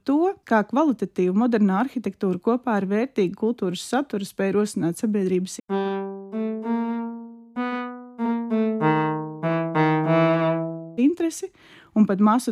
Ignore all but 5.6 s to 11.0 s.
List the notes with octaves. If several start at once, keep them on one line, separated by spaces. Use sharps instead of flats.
G3
A3
A#3
B3
A#3
A3
D#3
E3
D#3
E3